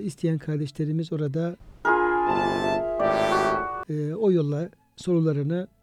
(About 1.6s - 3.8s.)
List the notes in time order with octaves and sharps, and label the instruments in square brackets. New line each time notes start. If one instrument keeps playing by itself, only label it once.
[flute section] D4 G#5 B5 [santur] F4 G#4 A#4
[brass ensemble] G1 C3 A5
[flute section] E5
[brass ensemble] G#1 A2 G4 [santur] D5
[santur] F#4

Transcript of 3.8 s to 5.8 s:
e, o yolla sorularını